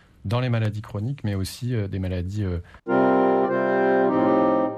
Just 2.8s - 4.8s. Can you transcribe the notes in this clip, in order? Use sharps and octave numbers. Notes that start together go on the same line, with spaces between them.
C3 G3 C4 F4 A#4
D5
C3 G3 C4 F4 C5
A2 F3 C4 D#4 G4
F4
G4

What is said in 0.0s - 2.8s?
dans les maladies chroniques, mais aussi euh, des maladies euh,